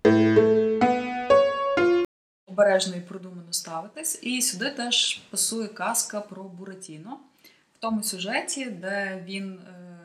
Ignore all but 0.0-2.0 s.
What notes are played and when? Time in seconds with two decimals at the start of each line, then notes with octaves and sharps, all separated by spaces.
0.05 A2
0.36 A3
0.81 B3
1.30 C#5
1.77 F4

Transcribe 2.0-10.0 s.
обережно і продумано ставитись. І сюди теж пасує казка про Буратіно в тому сюжеті, де він е,